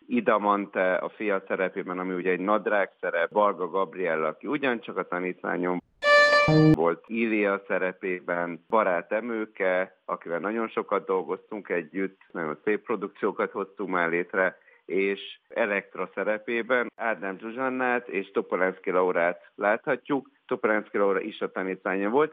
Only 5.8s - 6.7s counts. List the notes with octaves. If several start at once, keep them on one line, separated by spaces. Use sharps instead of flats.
D5
D#3